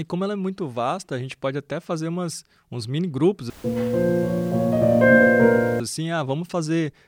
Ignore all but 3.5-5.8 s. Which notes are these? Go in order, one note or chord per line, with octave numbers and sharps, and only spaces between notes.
A#2 B4
F3 C5
F3 C#5
A#2 C#5
D#5
A#2 D5
C5
A#2
B4
A#2 A#4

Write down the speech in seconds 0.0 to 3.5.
E como ela é muito vasta, a gente pode até fazer umas, uns mini grupos,